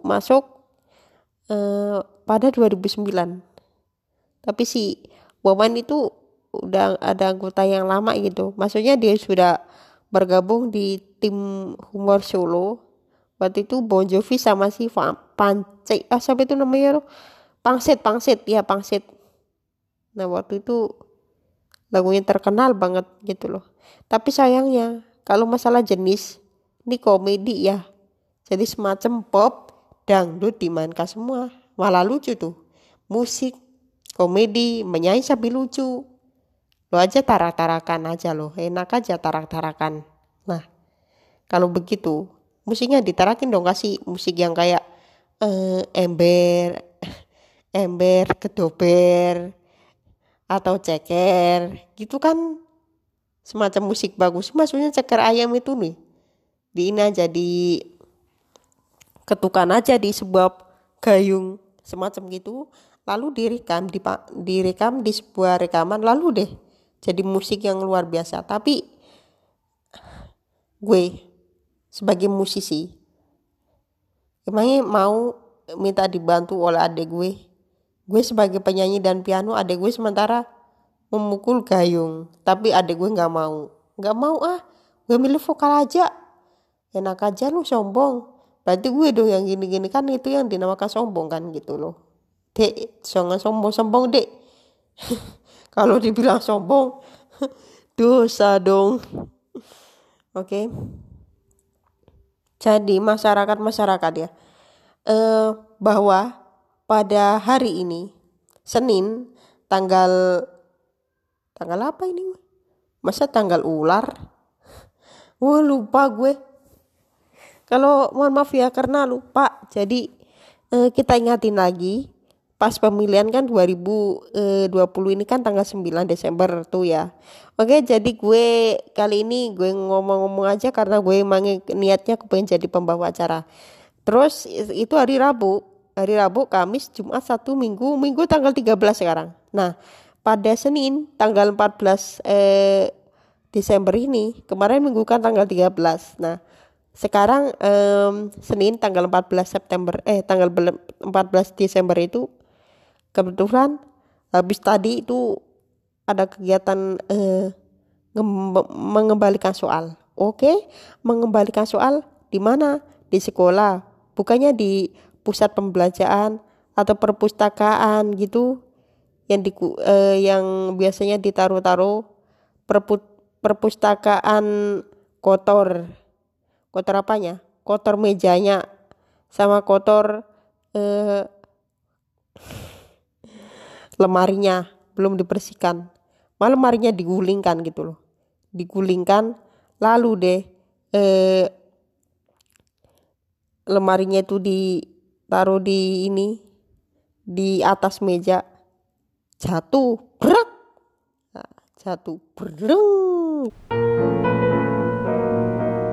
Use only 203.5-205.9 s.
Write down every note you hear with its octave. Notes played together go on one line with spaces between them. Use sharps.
A#2 A#4
F3 A3 C#4
A#2 B4
B4
F3 A3 C#4
B4
A#2
F#3 A#3 D#4
A#2
F#3 A#3 D#4